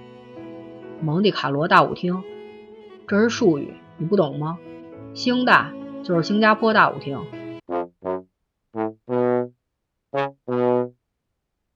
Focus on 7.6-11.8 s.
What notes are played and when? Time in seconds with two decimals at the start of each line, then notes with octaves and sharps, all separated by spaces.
7.69 F2
8.04 F#2
8.74 A2
9.08 B2
10.13 C#3
10.49 B2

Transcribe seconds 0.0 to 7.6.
蒙迪卡罗大舞厅，这是术语，你不懂吗？星大就是新加坡大舞厅，